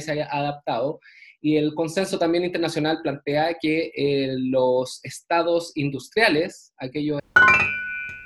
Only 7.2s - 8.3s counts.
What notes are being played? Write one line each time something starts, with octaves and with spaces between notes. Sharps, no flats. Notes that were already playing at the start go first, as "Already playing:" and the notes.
F#6
C6
D7
E7
D#7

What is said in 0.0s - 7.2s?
y se ha adaptado. Y el consenso también internacional plantea que eh, los estados industriales, aquellos